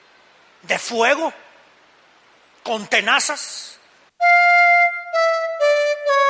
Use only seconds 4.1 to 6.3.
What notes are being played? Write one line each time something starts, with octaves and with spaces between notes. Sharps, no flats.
F5
E5
D5
D5
C#5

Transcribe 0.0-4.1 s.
de fuego, con tenazas